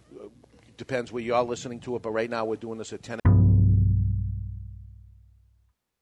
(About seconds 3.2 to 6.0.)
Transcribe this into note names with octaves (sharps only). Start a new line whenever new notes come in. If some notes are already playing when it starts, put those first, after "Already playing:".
B1 G2 F3 B3